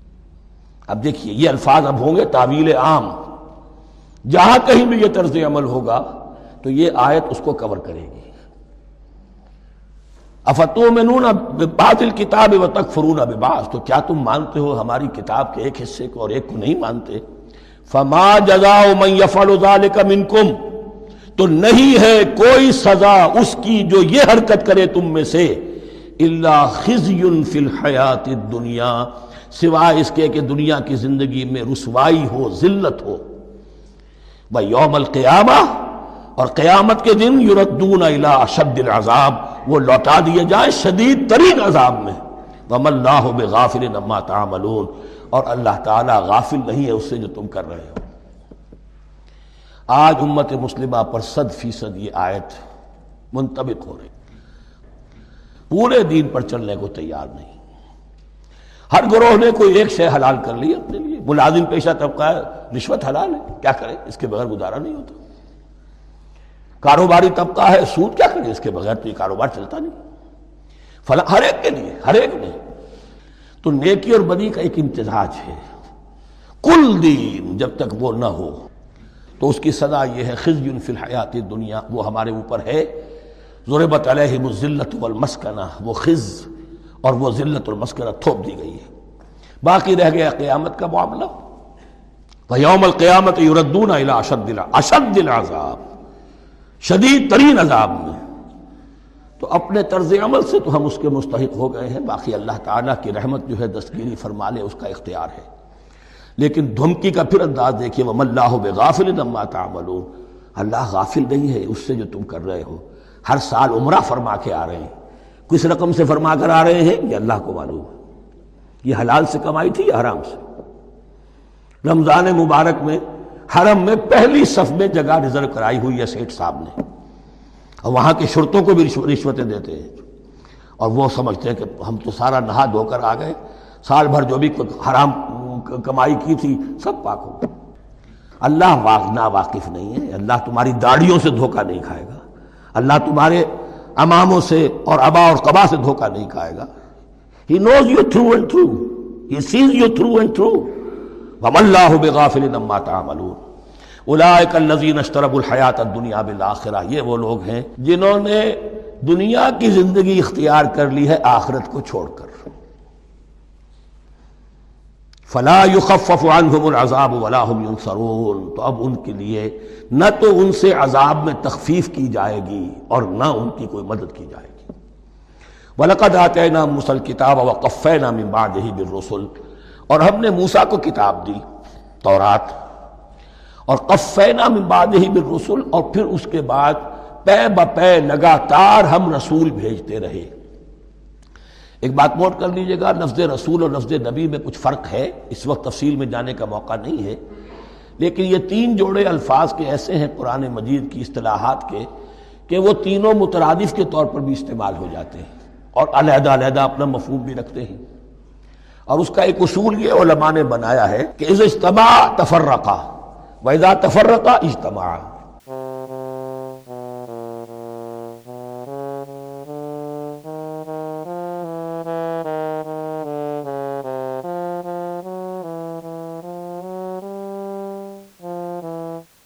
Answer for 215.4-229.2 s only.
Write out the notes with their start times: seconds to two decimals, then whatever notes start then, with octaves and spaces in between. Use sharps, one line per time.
215.48 C3
215.88 C3
216.67 B2
217.07 A#2
217.47 A#2
218.26 B2
218.66 C#3
219.06 C#3
219.46 D3
220.25 D#3
220.66 D#3
221.05 F3
221.44 E3
221.85 E3
222.25 D#3
222.65 D#3
223.04 D3
223.44 C#3
223.84 C3
224.24 F3
224.64 F3
225.03 F#3
225.43 E3
225.82 E3
226.23 F3
226.62 F#3
227.02 G3
228.22 F3
228.62 E3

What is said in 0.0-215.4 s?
اب دیکھیے، یہ الفاظ اب ہوں گے تعویل عام۔ جہاں کہیں بھی یہ طرز عمل ہوگا، تو یہ آیت اس کو کور کرے گی۔ افتو میں نون باطل کتاب و تک فرون باز تو کیا تم مانتے ہو ہماری کتاب کے ایک حصے کو اور ایک کو نہیں مانتے؟ فما جزا من یفعل ذلك منکم، تو نہیں ہے کوئی سزا اس کی جو یہ حرکت کرے تم میں سے اللہ خزی فی الحیات الدنیا، سوائے اس کے کہ دنیا کی زندگی میں رسوائی ہو، ذلت ہو۔ بھائی یوم القیامہ، اور قیامت کے دن یوردون الا شد العذاب، وہ لوٹا دیے جائیں شدید ترین عذاب میں۔ وم اللہ بغافل نما تعملون۔ اور اللہ تعالیٰ غافل نہیں ہے اس سے جو تم کر رہے ہو۔ آج امت مسلمہ پر صد فیصد یہ آیت منطبق ہو رہی۔ پورے دین پر چلنے کو تیار نہیں۔ ہر گروہ نے کوئی ایک شے حلال کر لی اپنے لیے۔ ملازم پیشہ طبقہ ہے، رشوت حلال ہے۔ کیا کرے؟ اس کے بغیر گزارا نہیں ہوتا۔ کاروباری طبقہ ہے، سود کیا کرے؟ اس کے بغیر تو یہ کاروبار چلتا نہیں۔ فلاں، ہر ایک کے لیے، ہر ایک نے۔ تو نیکی اور بدی کا ایک امتزاج ہے۔ کل دین جب تک وہ نہ ہو، تو اس کی سزا یہ ہے خز فی الحیات دنیا، وہ ہمارے اوپر ہے۔ ضربت علیہ ذلت والمسکنہ، وہ خز اور وہ ذلت المسکرت تھوپ دی گئی ہے۔ باقی رہ گیا قیامت کا معاملہ۔ یوم القیامت یوردون اشد اشد العذاب۔ شدید ترین عذاب میں۔ تو اپنے طرز عمل سے تو ہم اس کے مستحق ہو گئے ہیں۔ باقی اللہ تعالیٰ کی رحمت جو ہے دستگیری فرما لے، اس کا اختیار ہے۔ لیکن دھمکی کا پھر انداز دیکھیے وہ اللہ بے غافل تعملون۔ اللہ غافل نہیں ہے، اس سے جو تم کر رہے ہو۔ ہر سال عمرہ فرما کے آ رہے ہیں۔ کس رقم سے فرما کر آ رہے ہیں؟ یہ اللہ کو معلوم ہے۔ یہ حلال سے کمائی تھی یا حرام سے؟ رمضان مبارک میں، حرم میں پہلی صف میں جگہ ریزرو کرائی ہوئی ہے سیٹ صاحب نے۔ اور وہاں کے شرطوں کو بھی رشوتیں دیتے ہیں۔ اور وہ سمجھتے ہیں کہ ہم تو سارا نہا دھو کر آ گئے۔ سال بھر جو بھی حرام کمائی کی تھی، سب پاک ہو اللہ نا واقف نہیں ہے۔ اللہ تمہاری داڑیوں سے دھوکہ نہیں کھائے گا۔ اللہ تمہارے اماموں سے اور ابا اور قبا سے دھوکہ نہیں کھائے گا۔ He knows you through and through he sees you through and through اللہ بغافل نما تعملون۔ اولائک الذین اشترب الحیات الدنیا بالآخرہ، یہ وہ لوگ ہیں جنہوں نے دنیا کی زندگی اختیار کر لی ہے، آخرت کو چھوڑ کر۔ فلا يخفف عنهم العذاب ولا هم ينصرون تو اب ان کے لیے نہ تو ان سے عذاب میں تخفیف کی جائے گی اور نہ ان کی کوئی مدد کی جائے گی۔ وَلَقَدْ آتَيْنَا مُوسَى الْكِتَابَ وَقَفَّيْنَا مِن بَعْدِهِ بِالرُّسُلِ۔ اور ہم نے موسیٰ کو کتاب دی، تورات۔ اور قفینا من بعد ہی بالرسل اور پھر اس کے بعد پے بپے لگاتار ہم رسول بھیجتے رہے۔ ایک بات نوٹ کر لیجیے گا، لفظ رسول اور لفظ نبی میں کچھ فرق ہے، اس وقت تفصیل میں جانے کا موقع نہیں ہے۔ لیکن یہ تین جوڑے الفاظ کے ایسے ہیں قرآن مجید کی اصطلاحات کے کہ وہ تینوں مترادف کے طور پر بھی استعمال ہو جاتے ہیں اور علیحدہ علیحدہ اپنا مفہوم بھی رکھتے ہیں۔ اور اس کا ایک اصول یہ علماء نے بنایا ہے کہ اس اجتماع تفرقہ ویزا تفرقہ اجتماع